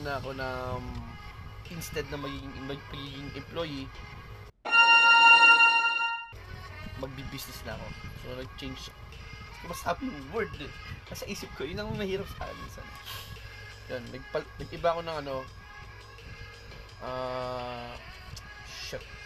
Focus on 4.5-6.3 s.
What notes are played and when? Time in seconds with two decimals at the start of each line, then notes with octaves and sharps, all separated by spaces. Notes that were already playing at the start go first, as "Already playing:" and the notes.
4.69 A#5 F6